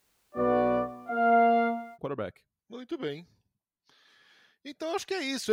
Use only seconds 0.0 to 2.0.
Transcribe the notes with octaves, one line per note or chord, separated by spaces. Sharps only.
B1 B3 F#4 D5
A#3 F5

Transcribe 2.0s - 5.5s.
o quarterback. Muito bem. Então, acho que é isso,